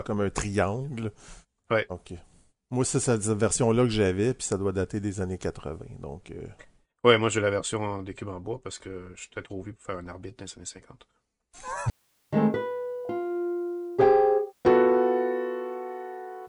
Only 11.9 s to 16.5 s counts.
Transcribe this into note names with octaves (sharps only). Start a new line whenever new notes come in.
D#3 G#3 A3 C4
B4
F4
G4 G#4 C5 D5 G5
B3 F4 F#4 A4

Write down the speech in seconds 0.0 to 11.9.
Comme un triangle. Ouais. OK. Moi, c'est cette version-là que j'avais, puis ça doit dater des années 80. Donc. Euh... Ouais, moi j'ai la version des cubes en bois parce que je suis trop vieux pour faire un arbitre dans les années 50.